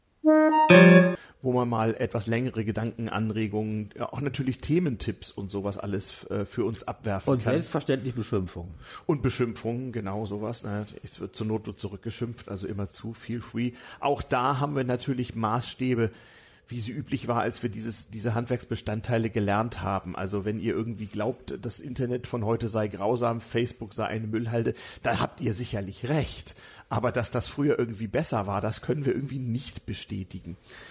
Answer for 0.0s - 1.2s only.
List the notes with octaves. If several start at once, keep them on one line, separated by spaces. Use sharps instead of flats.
D#4
A#5
F3 G3 C#5